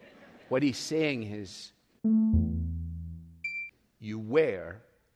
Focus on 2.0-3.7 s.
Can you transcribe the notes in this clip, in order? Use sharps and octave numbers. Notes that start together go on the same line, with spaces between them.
A3
E2
D7